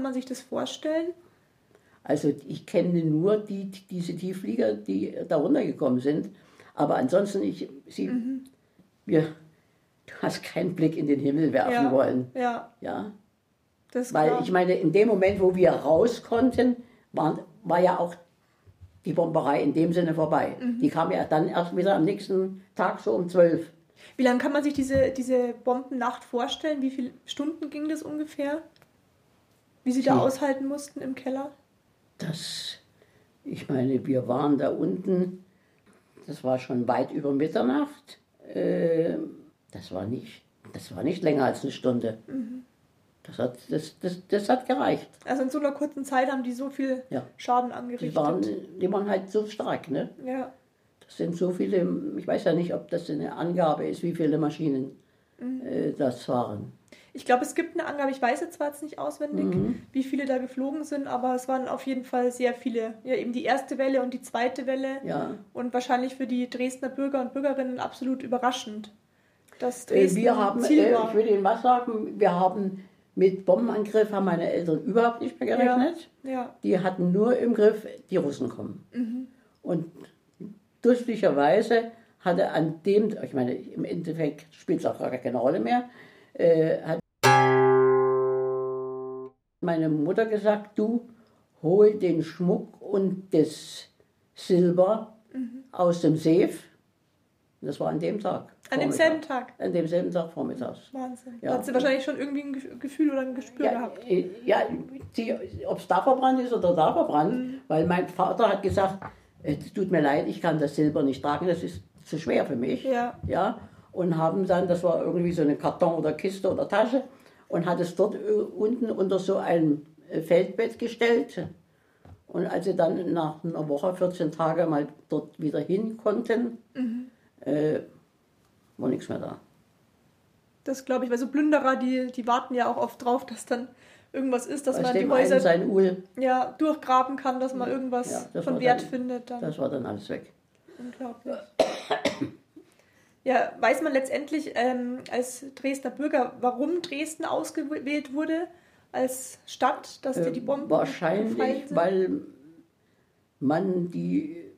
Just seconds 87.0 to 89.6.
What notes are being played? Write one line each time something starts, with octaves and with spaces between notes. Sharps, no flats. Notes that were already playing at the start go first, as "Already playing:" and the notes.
C3 G4 G#5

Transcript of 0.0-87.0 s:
man sich das vorstellen? Also ich kenne nur die, diese Tiefflieger, die da runtergekommen sind. Aber ansonsten, ich, sie, wir, du hast keinen Blick in den Himmel werfen Ja, wollen. ja, Ja, weil klar. ich meine, in dem Moment, wo wir raus konnten, waren, war ja auch die Bomberei in dem Sinne vorbei. Die kam ja dann erst wieder am nächsten Tag so um zwölf. Wie lange kann man sich diese, diese Bombennacht vorstellen? Wie viele Stunden ging das ungefähr? Wie Sie da aushalten mussten im Keller? Das, ich meine, wir waren da unten, das war schon weit über Mitternacht. Äh, das, war nicht, das war nicht länger als eine Stunde. Das, hat, das, das, das hat gereicht. Also in so einer kurzen Zeit haben die so viel Ja. Schaden Die angerichtet. waren, die waren halt so stark. Ne? ja. Das sind so viele, ich weiß ja nicht, ob das eine Angabe ist, wie viele Maschinen äh, das waren. Ich glaube, es gibt eine Angabe, ich weiß jetzt zwar jetzt nicht auswendig, Mhm. wie viele da geflogen sind, aber es waren auf jeden Fall sehr viele. Ja, eben die erste Welle und die zweite Welle. Ja. Und wahrscheinlich für die Dresdner Bürger und Bürgerinnen absolut überraschend. Dass Äh, Dresden wir haben, Ziel äh, war. ich will Ihnen was sagen, wir haben mit Bombenangriff haben meine Eltern überhaupt nicht mehr gerechnet. ja. Die hatten nur im Griff, die Russen kommen. Und durchlicherweise hatte an dem, ich meine, im Endeffekt spielt es auch gar keine Rolle mehr, äh, hat